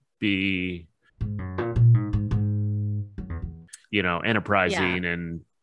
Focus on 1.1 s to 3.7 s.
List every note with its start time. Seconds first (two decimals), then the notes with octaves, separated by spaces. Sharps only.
1.21 G#2
1.39 F#2
1.58 A#2
1.76 A#2
1.94 G#2
2.13 G#2
2.31 G#2
3.18 F#2
3.29 E2
3.42 E2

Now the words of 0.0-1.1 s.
be,